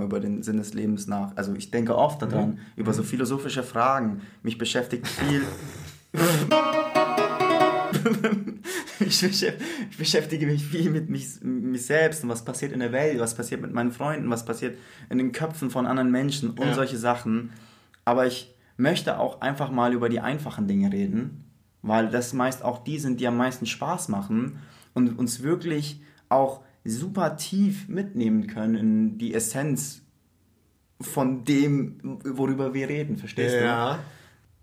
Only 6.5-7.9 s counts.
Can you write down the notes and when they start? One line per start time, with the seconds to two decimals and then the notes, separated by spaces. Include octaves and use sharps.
6.51 C#4 D#4
6.73 D#4
6.95 D#3 D#4 F#4
7.17 E4 G#4
7.40 D#3 F#4
7.50 E4
7.60 D#4 F#4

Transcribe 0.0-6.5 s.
über den Sinn des Lebens nach. Also ich denke oft daran, mhm. über so philosophische Fragen. Mich beschäftigt viel.